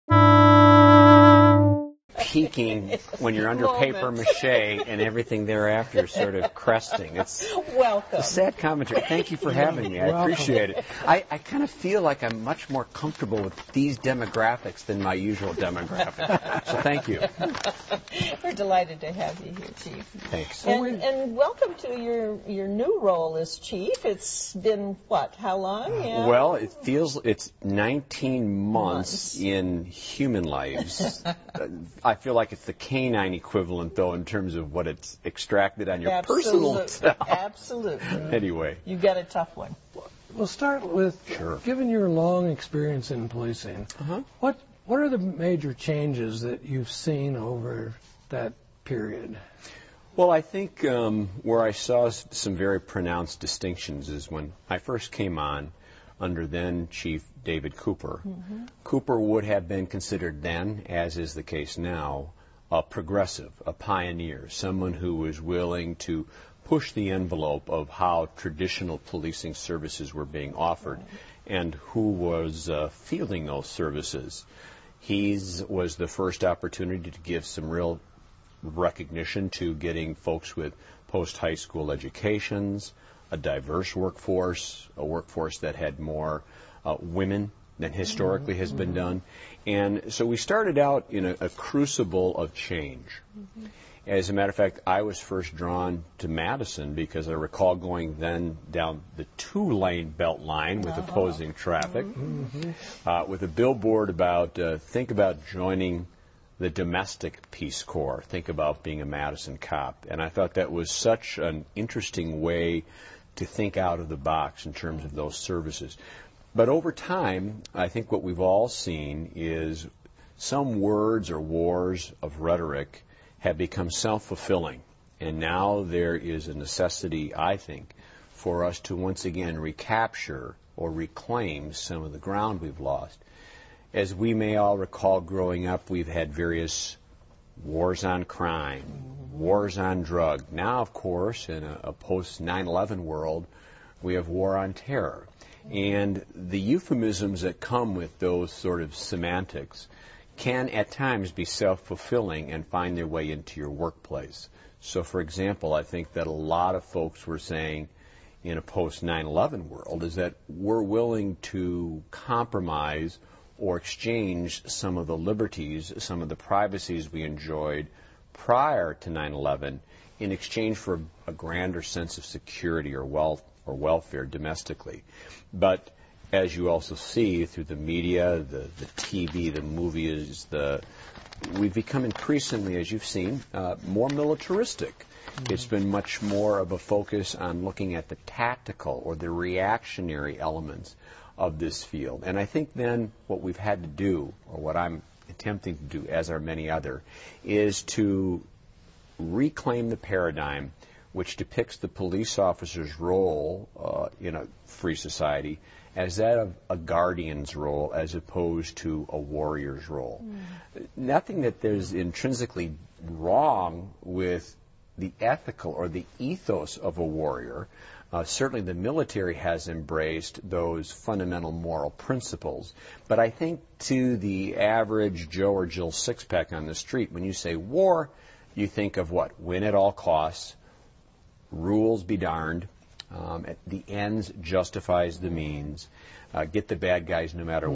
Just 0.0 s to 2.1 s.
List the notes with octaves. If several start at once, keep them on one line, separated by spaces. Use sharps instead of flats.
G#2 D4 E4